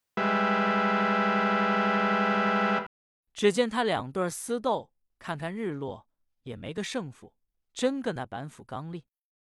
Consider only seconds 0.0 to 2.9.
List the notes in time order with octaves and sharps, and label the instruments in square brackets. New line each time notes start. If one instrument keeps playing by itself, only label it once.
[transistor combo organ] G3 G#3 B4 E5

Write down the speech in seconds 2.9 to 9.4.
只见他两对厮斗，看看日落，也没个胜负，真个那板斧刚立。